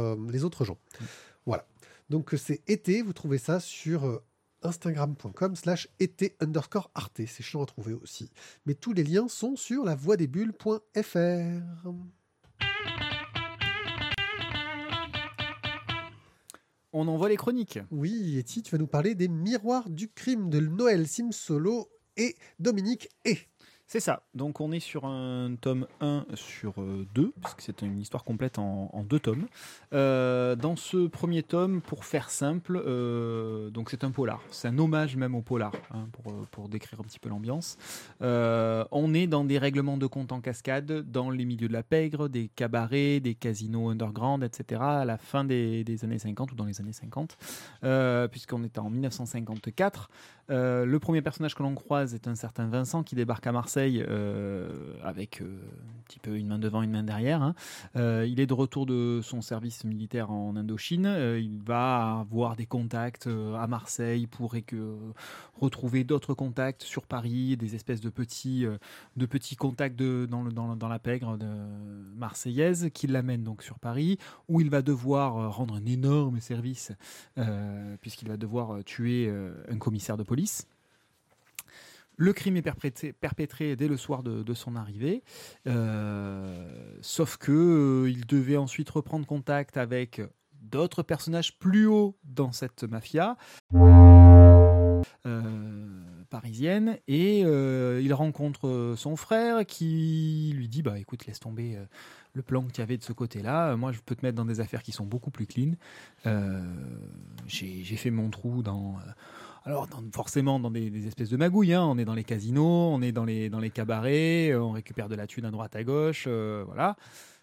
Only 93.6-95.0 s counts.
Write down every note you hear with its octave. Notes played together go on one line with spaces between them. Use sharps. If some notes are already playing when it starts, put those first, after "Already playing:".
F2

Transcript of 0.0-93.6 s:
les autres gens. Voilà. Donc c'est été, vous trouvez ça sur instagram.com slash été underscore arte. C'est chiant à trouver aussi. Mais tous les liens sont sur la On envoie les chroniques. Oui, Eti, tu vas nous parler des miroirs du crime de Noël Simsolo et Dominique et. C'est ça. Donc on est sur un tome 1 sur 2, puisque c'est une histoire complète en, deux tomes. Euh, dans ce premier tome, pour faire simple, euh, donc c'est un polar. C'est un hommage même au polar, hein, pour, euh, décrire un petit peu l'ambiance. Euh, on est dans des règlements de compte en cascade, dans les milieux de la pègre, des cabarets, des casinos underground, etc. à la fin des, des années 50 ou dans les années 50, euh, puisqu'on est en 1954. Euh, le premier personnage que l'on croise est un certain Vincent qui débarque à Marseille euh, avec euh, un petit peu une main devant, une main derrière. hein. Euh, il est de retour de son service militaire en Indochine. Il va avoir des contacts à Marseille pour retrouver d'autres contacts sur Paris, des espèces de petits, contacts dans, la pègre marseillaise qui l'amènent donc sur Paris, où il va devoir rendre un énorme service puisqu'il va devoir tuer un commissaire de police. Le crime est perpétré, dès le soir de, son arrivée, euh, sauf que euh, il devait ensuite reprendre contact avec d'autres personnages plus hauts dans cette mafia